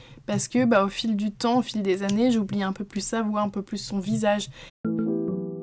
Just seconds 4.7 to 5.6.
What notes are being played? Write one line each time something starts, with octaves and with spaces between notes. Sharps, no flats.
E3 A3
A3
B3 E4 G4
E3 F#3